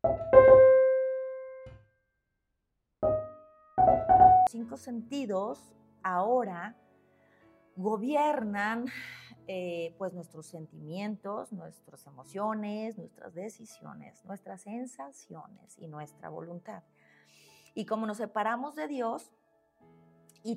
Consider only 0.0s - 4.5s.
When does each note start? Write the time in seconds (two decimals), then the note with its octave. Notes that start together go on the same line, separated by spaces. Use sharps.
0.04 E5
0.33 C5
0.48 C5
3.03 D#5
3.78 F#5
3.87 E5
4.09 F#5
4.20 F#5